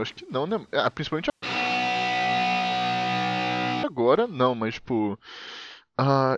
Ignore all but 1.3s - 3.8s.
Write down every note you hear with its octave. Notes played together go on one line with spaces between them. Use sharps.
B1 B3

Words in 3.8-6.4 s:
agora, não, mas, tipo. Ah,